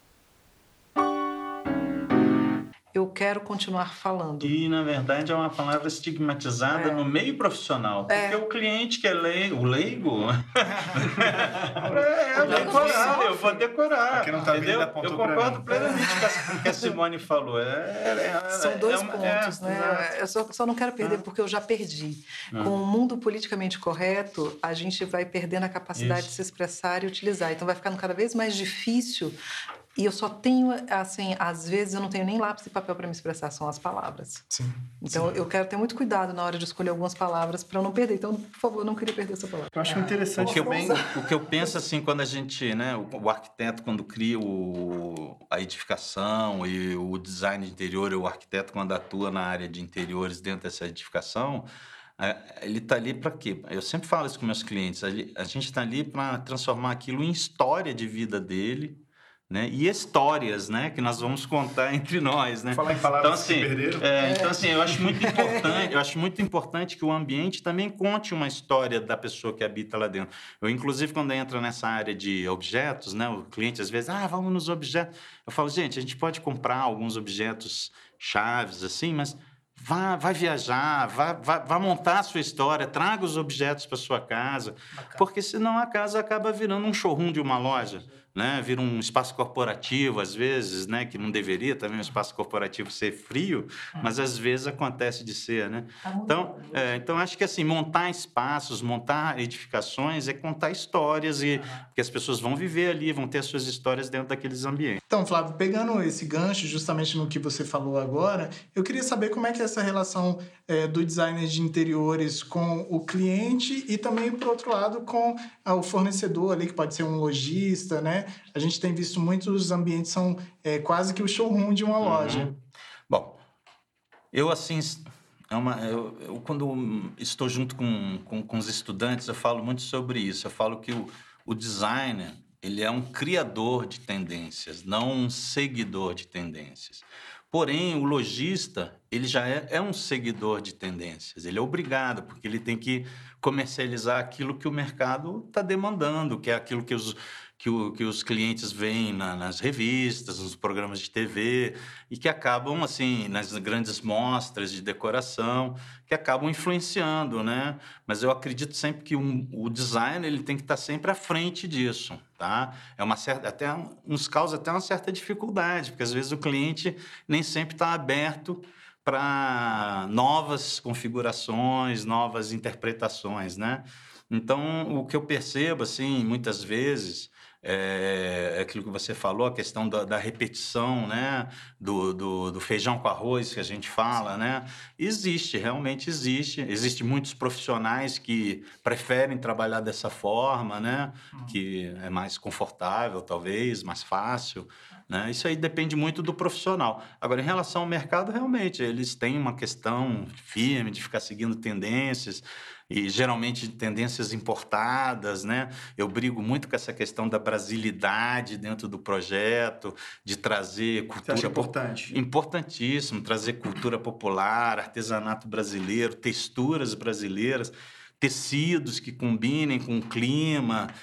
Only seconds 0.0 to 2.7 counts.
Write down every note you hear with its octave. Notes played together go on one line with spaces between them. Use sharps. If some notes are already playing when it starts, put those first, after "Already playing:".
D4 G4 F#5 C#6
C2 D#3 C#4
A2 C3 D#3 C4 D#4 F#4